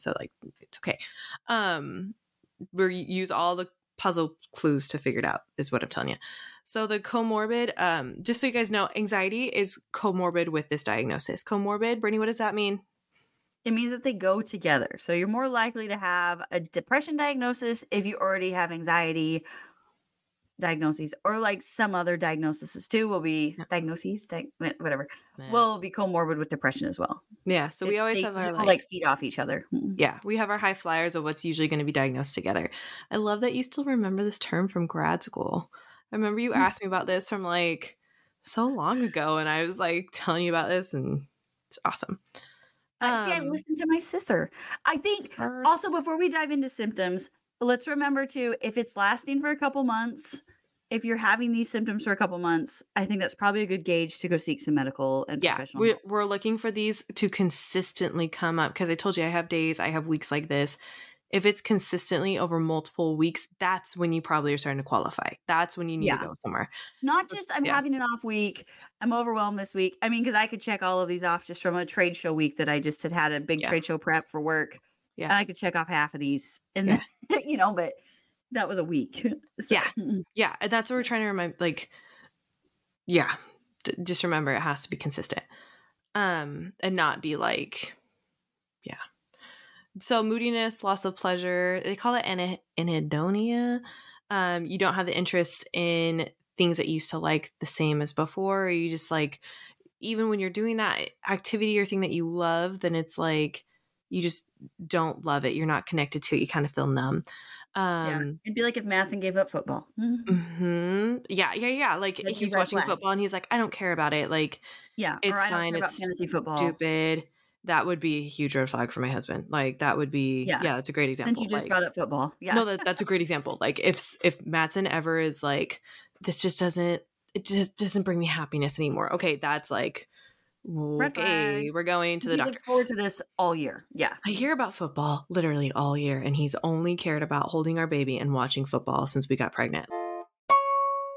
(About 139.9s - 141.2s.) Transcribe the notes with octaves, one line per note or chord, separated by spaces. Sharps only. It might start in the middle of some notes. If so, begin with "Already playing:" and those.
Already playing: F4 A4 D#5
C#5 C#6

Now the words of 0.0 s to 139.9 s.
So like it's okay. Um we use all the puzzle clues to figure it out, is what I'm telling you. So the comorbid, um, just so you guys know, anxiety is comorbid with this diagnosis. Comorbid, Brittany, what does that mean? It means that they go together. So you're more likely to have a depression diagnosis if you already have anxiety diagnoses or like some other diagnoses too will be diagnoses di- whatever Yeah. will be comorbid with depression as well yeah. So we always they have our like, like feed off each other Mm. yeah, we have our high flyers of what's usually going to be diagnosed together. I love that you still remember this term from grad school. I remember you asked me about this from like so long ago, and I was like telling you about this, and it's awesome. Uh, see i Um, listened to my sister i think also before we dive into symptoms let's remember too if it's lasting for a couple months if you're having these symptoms for a couple months i think that's probably a good gauge to go seek some medical and yeah, professional we, help. we're looking for these to consistently come up because I told you I have days, I have weeks like this. If it's consistently over multiple weeks, that's when you probably are starting to qualify. That's when you need Yeah. to go somewhere. Not So, just I'm yeah. having an off week. I'm overwhelmed this week. I mean, because I could check all of these off just from a trade show week that I just had had a big Yeah. trade show prep for work. Yeah. and I could check off half of these, and then you know, but that was a week. So, Yeah. Yeah, that's what we're trying to remind. Like, yeah, d- just remember it has to be consistent, um, and not be like, yeah. So moodiness, loss of pleasure. They call it ana- anhedonia. Um, you don't have the interest in things that you used to like the same as before. Or you just like, even when you're doing that activity or thing that you love, then it's like you just don't love it. You're not connected to it. You kind of feel numb. yeah. Um, It'd be like if Matson gave up football. Mhm. hmm Yeah, yeah, yeah. Like, Like he's watching flag. football and he's like, I don't care about it. Like, Yeah, It's or I don't fine, it's fantasy football. stupid. That would be a huge red flag for my husband. Like, that would be, yeah, Yeah. that's a great example. Since you just like, brought up football, yeah, No, that, that's a great example. Like, if if Matson ever is like, this just doesn't, it just doesn't bring me happiness anymore. Okay, that's like, okay, we're going to he the doctor. looks forward to this all year. Yeah, I hear about football literally all year, and he's only cared about holding our baby and watching football since we got pregnant.